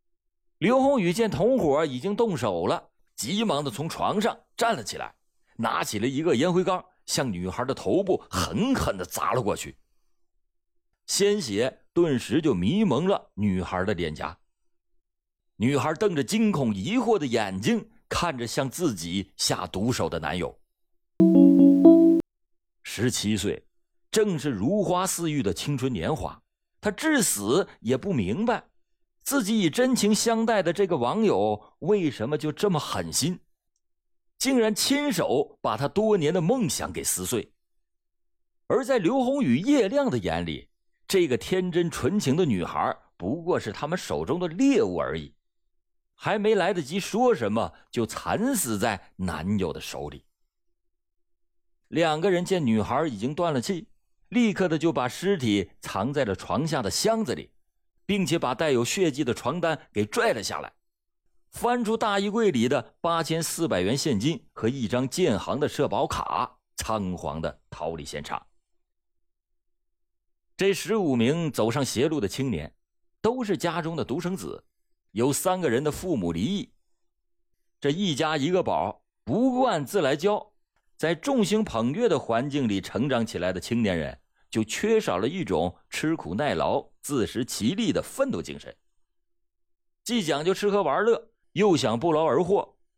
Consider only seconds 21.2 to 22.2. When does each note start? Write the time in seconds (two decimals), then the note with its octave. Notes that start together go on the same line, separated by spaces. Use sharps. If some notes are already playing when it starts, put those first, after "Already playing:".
Already playing: F#3 E4
21.35 C#4
21.59 C#4
21.85 E4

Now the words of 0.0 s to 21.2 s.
刘宏宇见同伙已经动手了，急忙的从床上站了起来，拿起了一个烟灰缸，向女孩的头部狠狠的砸了过去。鲜血顿时就迷蒙了女孩的脸颊。女孩瞪着惊恐疑惑的眼睛，看着向自己下毒手的男友。